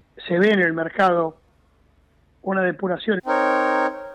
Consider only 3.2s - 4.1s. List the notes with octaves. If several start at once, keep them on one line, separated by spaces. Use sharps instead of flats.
C4 D#4 A#4 C#5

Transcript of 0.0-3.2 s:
se ve en el mercado una depuración.